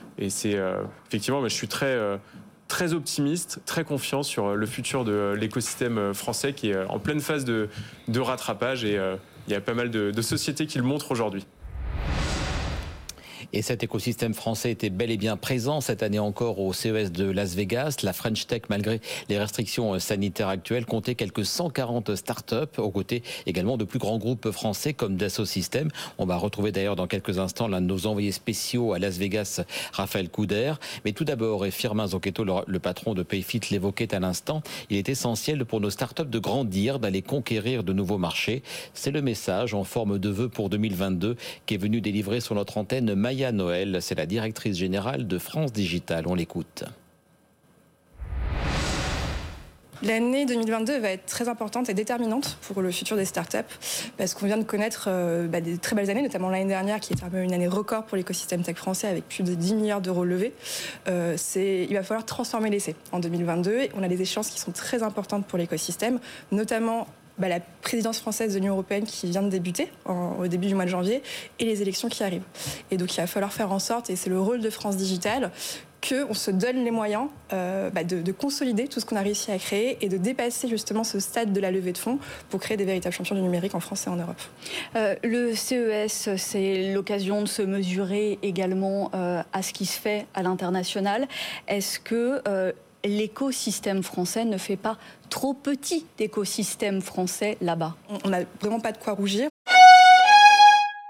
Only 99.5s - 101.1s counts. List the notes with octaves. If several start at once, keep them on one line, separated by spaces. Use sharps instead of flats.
F#5
G#5